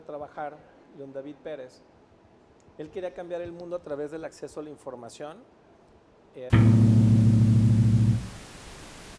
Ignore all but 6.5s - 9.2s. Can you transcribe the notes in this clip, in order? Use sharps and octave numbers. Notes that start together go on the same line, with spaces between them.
B1 A2 C3 A3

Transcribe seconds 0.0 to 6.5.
trabajar don David Pérez. Él quería cambiar el mundo a través del acceso a la información, eh,